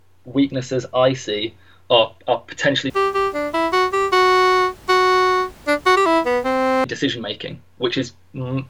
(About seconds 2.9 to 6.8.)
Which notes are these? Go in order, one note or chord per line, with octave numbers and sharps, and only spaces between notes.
G4
G4
D4
E4
F#4
G4
F#4
F#4
D4
F#4
G4
E4
B3
C4